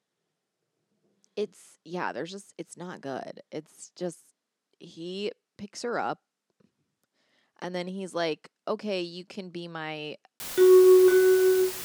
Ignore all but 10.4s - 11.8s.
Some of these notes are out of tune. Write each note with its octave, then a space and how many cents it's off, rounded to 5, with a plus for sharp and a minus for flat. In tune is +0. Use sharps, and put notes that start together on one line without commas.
F#4 +0
F#4 +15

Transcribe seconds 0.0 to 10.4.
it's yeah, there's just it's not good. It's just he picks her up and then he's like, "Okay, you can be my